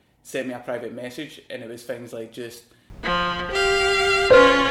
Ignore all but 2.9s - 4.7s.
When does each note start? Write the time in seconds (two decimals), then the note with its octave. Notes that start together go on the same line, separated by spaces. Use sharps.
3.03 F3
3.51 G4 F5
4.30 C#4 F4 B4 C5 F6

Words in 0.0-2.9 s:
sent me a private message, and it was things like just